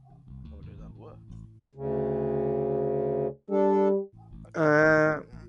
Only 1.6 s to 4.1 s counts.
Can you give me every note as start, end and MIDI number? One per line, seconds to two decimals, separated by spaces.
1.75 3.27 38
1.75 3.27 49
3.50 3.99 55
3.50 3.88 62
3.50 3.88 69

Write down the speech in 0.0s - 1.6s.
Cavaleiro da Lua?